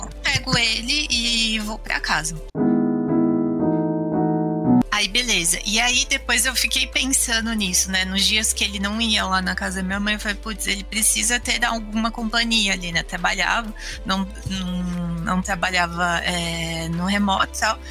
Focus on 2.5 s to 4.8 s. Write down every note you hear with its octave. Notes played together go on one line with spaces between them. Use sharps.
D#3 G#3 B3 E4
D#3 G#3 B3 E4
E3 A3 D#4 F#4
E3 A3 D#4 F#4
B2 F#3 B3